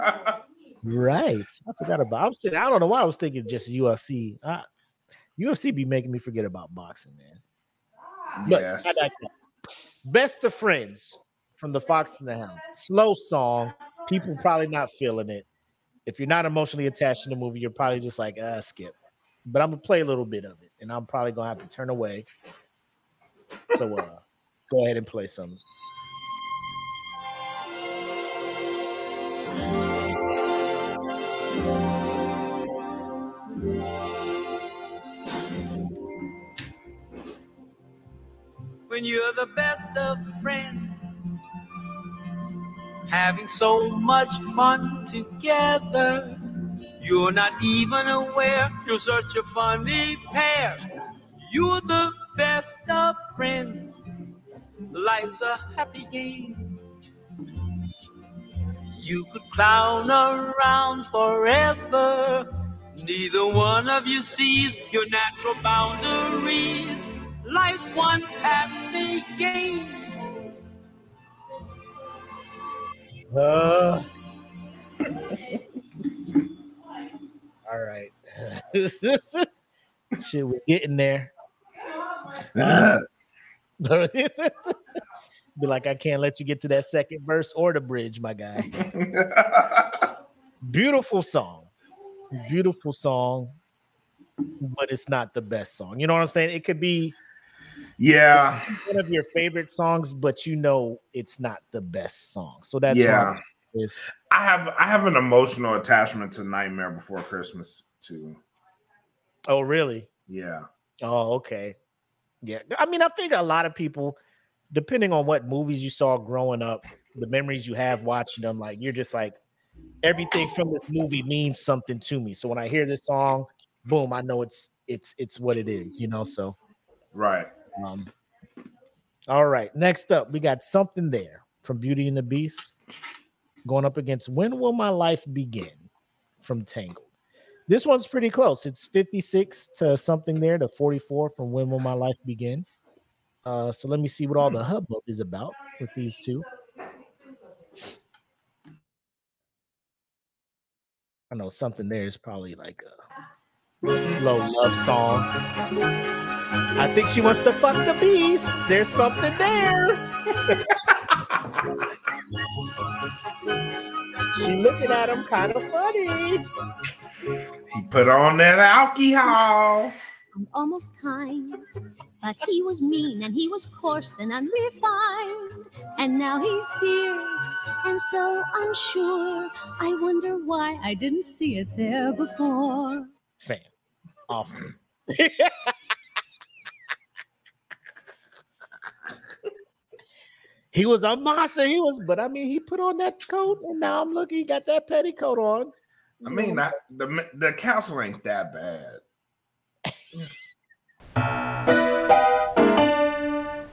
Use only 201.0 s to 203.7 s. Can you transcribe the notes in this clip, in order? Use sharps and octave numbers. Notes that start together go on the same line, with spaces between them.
B1
B3 E4 B4 D5 F#6 A#6
B4 D#5 F5 G5
G#3 A#3 D4 E4 A#4
D4 D5 A5 F#7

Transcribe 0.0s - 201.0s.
right. I forgot about. I'm sitting. I don't know why I was thinking just UFC. Uh, UFC be making me forget about boxing, man. But Yes. Best of friends from the Fox and the Hound. Slow song. People probably not feeling it. If you're not emotionally attached to the movie, you're probably just like, uh, skip. But I'm gonna play a little bit of it, and I'm probably gonna have to turn away. So uh go ahead and play some. when you're the best of friends, having so much fun together. You're not even aware you're such a funny pair. You're the best of friends. Life's a happy game. You could clown around forever. Neither one of you sees your natural boundaries. Life's one happy game. Uh, all right. Shit was getting there. Be like, I can't let you get to that second verse or the bridge, my guy. Beautiful song. Beautiful song, but it's not the best song. You know what I'm saying? It could be Yeah. one of your favorite songs, but you know it's not the best song. So that's Yeah. it's I have I have an emotional attachment to Nightmare Before Christmas too. oh really? Yeah. Oh, okay. Yeah. I mean, I figure a lot of people, depending on what movies you saw growing up, the memories you have watching them, like you're just like, everything from this movie means something to me. So when I hear this song, boom, I know it's it's it's what it is, you know. So Right. um all right. Next up, we got something there from Beauty and the Beast going up against When Will My Life Begin from Tangled. This one's pretty close. It's 56 to something there to 44 from When Will My Life Begin. Uh, so let me see what all the hubbub is about with these two. I know something there is probably like a, slow love song. I think she wants to fuck the beast. There's something there. she looking at him kind of funny. He put on that alcohol. I'm almost kind, but he was mean and he was coarse and unrefined. And now he's dear and so unsure. I wonder why I didn't see it there before. Sam, awful. he was a monster. He was, but I mean, he put on that coat, and now I'm looking. He got that petticoat on. I mean, I, the the council ain't that bad.